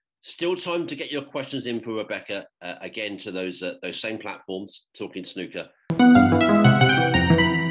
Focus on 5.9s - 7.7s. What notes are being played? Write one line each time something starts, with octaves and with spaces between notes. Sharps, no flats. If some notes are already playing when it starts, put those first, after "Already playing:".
Already playing: E3
B3 F#5
G2 F5
E3
E5
G#3
C3 F#5
C3 F#5
G5
E3
F2 A#5
E3
B5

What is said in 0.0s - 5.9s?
Still time to get your questions in for Rebecca. Uh, again, to those uh, those same platforms, Talking Snooker